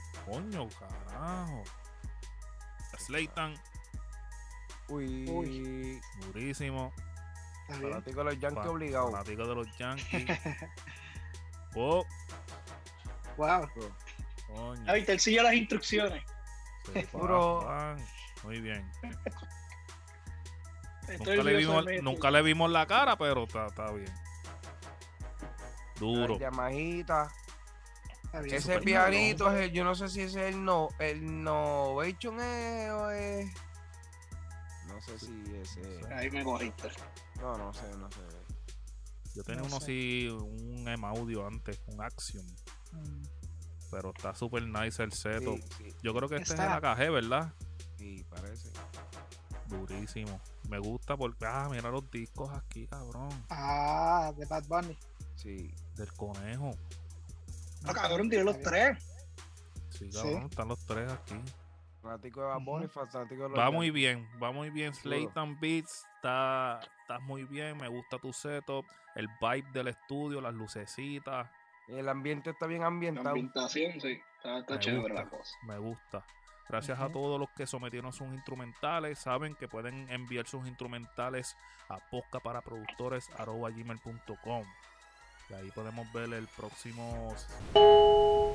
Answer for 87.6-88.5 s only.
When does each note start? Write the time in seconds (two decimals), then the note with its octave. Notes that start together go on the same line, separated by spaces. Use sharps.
87.76 G#4 E5 G#5 F#7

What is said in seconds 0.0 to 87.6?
Coño, carajo. Slayton, Uy, Uy. durísimo. Fanático de los Yankees Fa- obligado. Fanático de los Yankees. oh, Wow. coño. Ahí te siguió las instrucciones. se Puro-. Muy bien. Nunca le, vimos, nunca le vimos la cara, pero está, está bien. Duro. Yamajita. Ese pianito es el, yo no sé si ese es el no, el Novation es o es. No sé si ese. Ahí me cogiste. No, no sé, no sé. Yo tenía No uno sé. así, un M audio antes, un Axiom. Mm. Pero está súper nice el setup. Sí, sí, Yo creo que este Está. es el AKG, ¿verdad? sí, parece. Durísimo. Me gusta porque, ah, mira los discos aquí, cabrón. Ah, de Bad Bunny. Sí. Del conejo. Ah, cabrón, tiré los tres. Sí, Sí. cabrón, están los tres aquí. Fanático de Bad Bunny, fanático de los Va muy bien, va muy bien. Slayton Beats, está, estás muy bien. Me gusta tu setup, el vibe del estudio, las lucecitas. El ambiente está bien La ambientado. ambientación, sí. Está, está Me chévere gusta. la cosa. Me gusta. Gracias a todos los que sometieron sus instrumentales. Saben que pueden enviar sus instrumentales a poscaparaproductores.com. Y ahí podemos ver el próximo